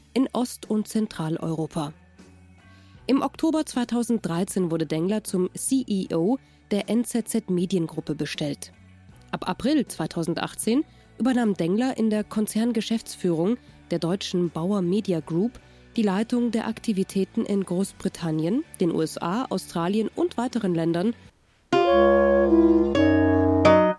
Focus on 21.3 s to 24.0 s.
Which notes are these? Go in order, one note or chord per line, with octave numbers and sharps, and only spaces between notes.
F4 G4
C#2 C#5
E4
F#2 D#4 C#5
F#3 D#5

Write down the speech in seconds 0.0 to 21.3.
in Ost- und Zentraleuropa. Im Oktober 2013 wurde Dengler zum CEO der NZZ Mediengruppe bestellt. Ab April 2018 übernahm Dengler in der Konzerngeschäftsführung der deutschen Bauer Media Group die Leitung der Aktivitäten in Großbritannien, den USA, Australien und weiteren Ländern